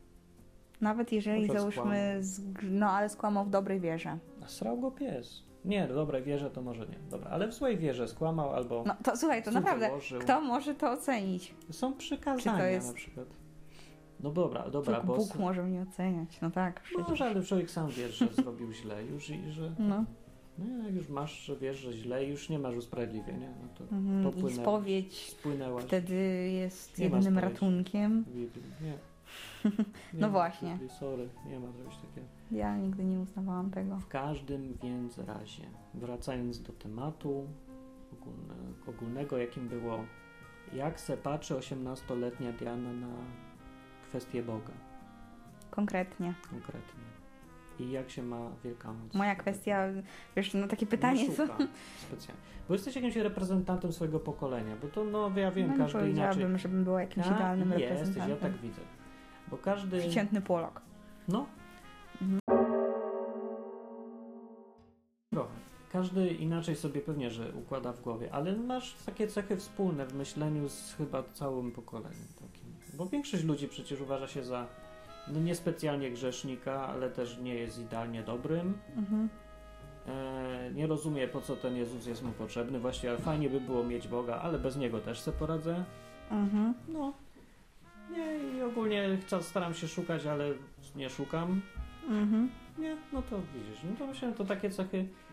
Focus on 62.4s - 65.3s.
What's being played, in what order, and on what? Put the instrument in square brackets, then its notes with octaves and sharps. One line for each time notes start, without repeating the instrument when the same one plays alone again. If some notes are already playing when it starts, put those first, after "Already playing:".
[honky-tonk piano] A3 A#3 G4 C#5 D#5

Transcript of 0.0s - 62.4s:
Nawet jeżeli Może załóżmy, no ale skłamał w dobrej wierze. A srał go pies. Nie, w dobrej wierze to może nie. Dobra, ale w złej wierze skłamał albo No to słuchaj, to naprawdę, założył. kto może to ocenić? Są przykazania jest- na przykład. No dobra, dobra, Tylko bo... Bóg może mnie oceniać. No tak, przecież. Może, ale człowiek sam wiesz, że zrobił źle już i że... No. No jak już masz, że wiesz, że źle i już nie masz usprawiedliwienia, no to. I popłynęłaś, spowiedź spłynęłaś wtedy jest Nie jedynym ratunkiem. Nie. Nie No ma właśnie. Sorry, nie ma czegoś takiego. Ja nigdy nie uznawałam tego. W każdym więc razie, wracając do tematu ogólne, ogólnego, jakim było, jak se patrzy 18-letnia Diana na kwestię Boga Konkretnie. konkretnie i jak się ma Wielkanoc. Moja kwestia, wiesz, no takie pytanie nie co? specjalnie. Bo jesteś jakimś reprezentantem swojego pokolenia, bo to no ja wiem, No nie każdy powiedziałabym, inaczej. żebym była jakimś Ja idealnym jesteś, reprezentantem. ja tak widzę. Bo każdy, Przeciętny Polak. no Mhm.